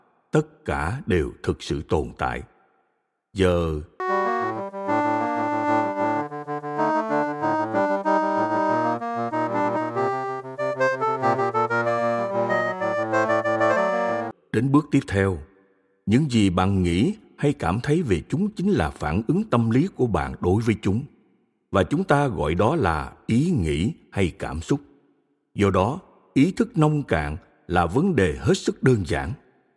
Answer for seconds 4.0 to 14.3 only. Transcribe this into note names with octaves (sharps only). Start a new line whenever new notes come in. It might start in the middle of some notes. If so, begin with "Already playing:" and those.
Already playing: F#4
G3
A#3
A2
G3
G3
A2 D4
A2
A#3
A2
A2
A2
G3
A2
D3
D3
D3
D3
A3 D#4
A3
D3 D4
D3
A2 D#4
A2
G3 D4
G3
G3 D#4
G3
A2
G3
A#2
A#3
A#3
A#2
A#2 D#4
G3
D4
A#2
A#2 D#4
C3 G4
C3
C3
C3
C3 D5
C3
C5
C3
A4
C3
A#2 G4
A#2 G4
A#2 A4
A#2 A#4
A#3 D5
A#2
G3
A#2
F#3 D#5
F#3
A2 D5
A2
A3 C5
A2 D5
A2 D5
A3 D5
C5
F#3 D5
A#3
A2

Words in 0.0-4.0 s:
tất cả đều thực sự tồn tại. Giờ,